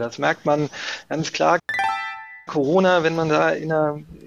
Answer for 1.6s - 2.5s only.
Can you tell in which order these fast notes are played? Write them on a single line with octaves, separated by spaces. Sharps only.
A6 B6 G5 A5 E6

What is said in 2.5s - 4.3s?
Corona, wenn man da in einer,